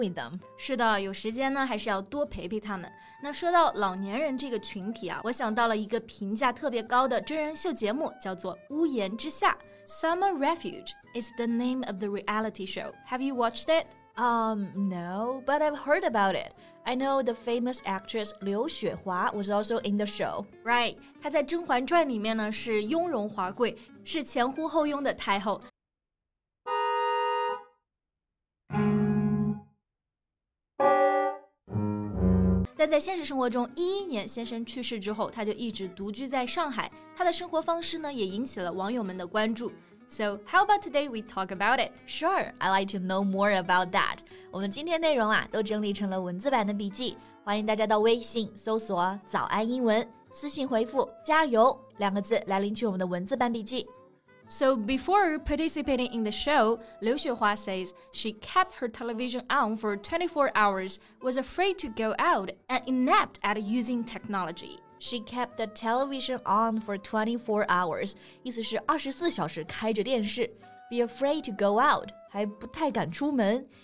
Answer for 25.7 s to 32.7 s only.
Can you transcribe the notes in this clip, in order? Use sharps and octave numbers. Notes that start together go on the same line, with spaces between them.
G#4 B4 A#5
D2 G2 G#3 G#4
D4 G4 C#5 G#5
G#2
C2 F#2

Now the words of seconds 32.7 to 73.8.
但在现实生活中，一一年先生去世之后，她就一直独居在上海。她的生活方式呢也引起了网友们的关注。So how about today we talk about it? Sure, I like to know more about that. 我们今天内容啊都整理成了文字版的笔记，欢迎大家到微信搜索“早安英文”。私信回复“加油”两个字来领取我们的文字版笔记。So before participating in the show, Liu Xuehua says she kept her television on for 24 hours, was afraid to go out, and inept at using technology. She kept the television on for 24 hours，意思是二十四小时开着电视。Be afraid to go out，还不太敢出门。